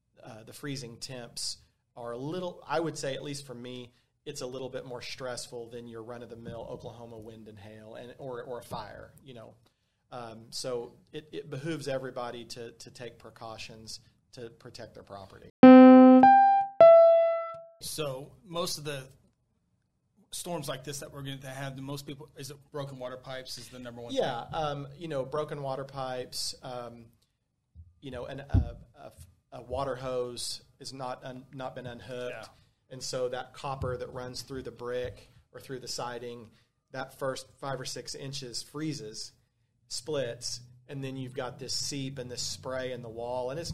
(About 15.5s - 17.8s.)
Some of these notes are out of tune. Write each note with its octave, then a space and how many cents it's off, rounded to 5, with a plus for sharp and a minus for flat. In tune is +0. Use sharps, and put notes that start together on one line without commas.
C4 -30
G5 +10
E5 +15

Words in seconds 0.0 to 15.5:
uh, the freezing temps are a little. I would say, at least for me, it's a little bit more stressful than your run of the mill Oklahoma wind and hail and or or a fire. You know, um, so it, it behooves everybody to to take precautions to protect their property.